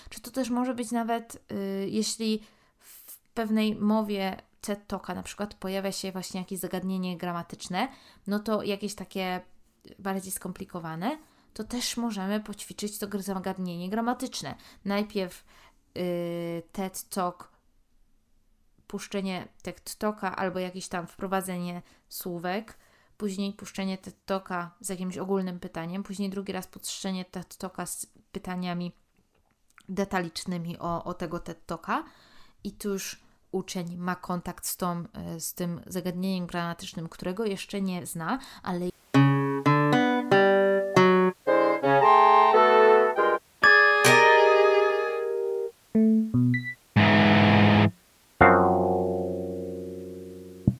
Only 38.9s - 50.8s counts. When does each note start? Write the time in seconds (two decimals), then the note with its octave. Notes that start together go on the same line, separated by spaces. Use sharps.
39.14 C#3
39.66 D3
39.92 B3
40.31 G3
40.96 F#3
41.47 D3 G#3 E4 C5
41.83 C#3 C#4
42.02 A3 G#4 G5 A5 A#5 C6
42.53 A3 B3 F#4 A4
43.17 G2 G#3 F4 A#4 G5 C6
43.64 G#4 D5 G#6
44.04 G4 A#4 D#5
45.95 A3
46.34 B2
46.54 B6
46.97 G#2 E3
48.41 F#2 F3 C4 F#4 F5